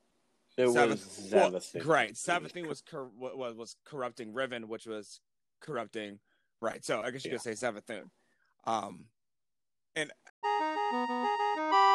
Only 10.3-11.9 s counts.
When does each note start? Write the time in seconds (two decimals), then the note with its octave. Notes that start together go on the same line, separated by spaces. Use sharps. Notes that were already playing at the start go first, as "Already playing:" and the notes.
10.43 G#4 A#5
10.60 D#4
10.75 G#4
10.92 B3
11.08 B3
11.23 G#4
11.39 G#4
11.56 D#4
11.71 G4 B5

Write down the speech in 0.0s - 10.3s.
Seventh- was well. Right. Thing was cor- was was corrupting Riven, which was corrupting. Right. So I guess you could say Seventh Um, and